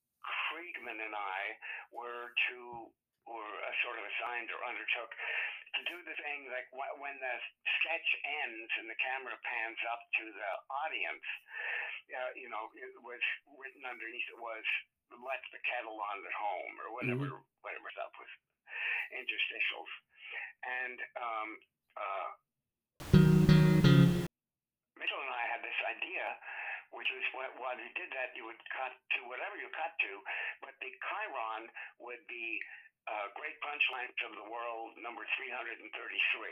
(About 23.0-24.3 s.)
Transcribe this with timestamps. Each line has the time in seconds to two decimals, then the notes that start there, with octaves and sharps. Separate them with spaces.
23.13 D#3 F#3
23.49 D#3 F#3
23.84 C#3 F3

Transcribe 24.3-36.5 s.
Mitchell and I had this idea, which was wh- while you did that, you would cut to whatever you cut to, but the Chiron would be uh, Great Punchlines of the World, number 333.